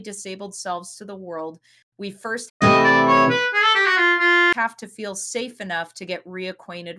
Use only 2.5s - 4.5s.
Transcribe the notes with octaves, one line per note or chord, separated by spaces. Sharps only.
C3 E3 A3 C4 E4 D#5
D5
C#5
B4
G#4
A4
G4
F#4
F4
F4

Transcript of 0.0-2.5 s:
disabled selves to the world, we first